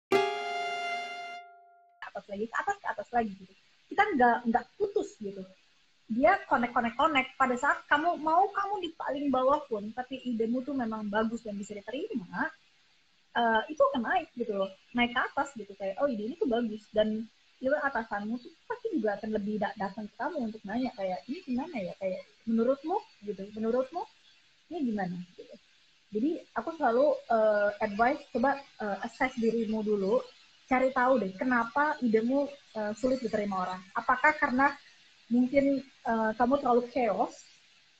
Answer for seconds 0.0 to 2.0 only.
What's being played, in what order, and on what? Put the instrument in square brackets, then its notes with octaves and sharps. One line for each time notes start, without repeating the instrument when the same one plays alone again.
[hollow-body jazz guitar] G4 G#4 [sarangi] F5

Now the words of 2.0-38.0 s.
atas lagi, ke atas ke atas lagi gitu. Kita nggak nggak putus gitu. Dia connect connect connect. Pada saat kamu mau kamu di paling bawah pun, tapi idemu tuh memang bagus dan bisa diterima, uh, itu akan naik gitu loh, naik ke atas gitu kayak oh ide ini tuh bagus dan even atasanmu tuh pasti juga akan lebih datang ke kamu untuk nanya kayak ini gimana ya? Kayak menurutmu gitu. Menurutmu ini gimana? Gitu. Jadi aku selalu uh, advice coba uh, assess dirimu dulu. Cari tahu deh kenapa idemu uh, sulit diterima orang? Apakah karena mungkin uh, kamu terlalu chaos?